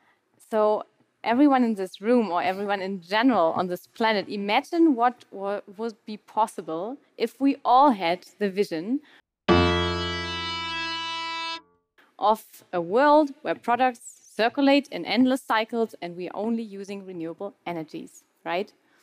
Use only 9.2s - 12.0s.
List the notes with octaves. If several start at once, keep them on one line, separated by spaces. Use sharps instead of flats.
F2 E4